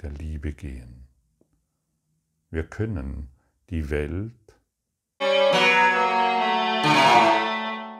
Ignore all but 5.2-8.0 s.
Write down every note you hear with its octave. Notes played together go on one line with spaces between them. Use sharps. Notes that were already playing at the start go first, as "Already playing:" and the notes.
Already playing: G3 C#4
F#3 B3
A#3
A3
D3
C3
A#2
A2
A3